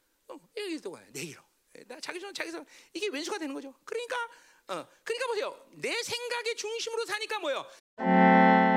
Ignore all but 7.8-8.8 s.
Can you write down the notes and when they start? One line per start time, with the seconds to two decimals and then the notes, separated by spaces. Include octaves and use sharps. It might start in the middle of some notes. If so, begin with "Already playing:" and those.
8.02 F#3 A3 C4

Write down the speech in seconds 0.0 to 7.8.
어, 여기 또 가요. 내기로. 나 자기 전 자기 선 이게 왼수가 되는 거죠. 그러니까 어, 그러니까 보세요. 내 생각의 중심으로 사니까 뭐요?